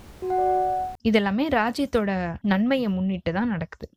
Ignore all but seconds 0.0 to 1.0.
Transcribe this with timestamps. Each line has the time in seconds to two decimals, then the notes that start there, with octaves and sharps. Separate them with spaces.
0.22 F#4
0.30 F#5
0.38 D5
0.46 F#5